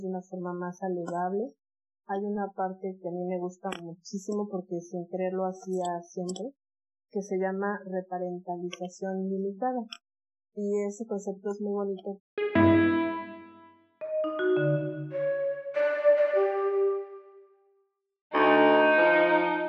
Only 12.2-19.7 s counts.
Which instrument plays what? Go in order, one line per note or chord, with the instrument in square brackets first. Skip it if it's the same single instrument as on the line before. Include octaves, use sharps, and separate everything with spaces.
[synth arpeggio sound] G#4
[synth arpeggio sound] G2 G#3 B3 [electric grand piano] E4
[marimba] D#5
D#4
F#4
D3
[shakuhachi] C#5
D5
D5
G4
[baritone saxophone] D2 [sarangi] D#4
[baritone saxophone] F3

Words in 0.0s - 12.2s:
de una forma más saludable. Hay una parte que a mí me gusta muchísimo porque sin querer lo hacía siempre, que se llama reparentalización limitada. Y ese concepto es muy bonito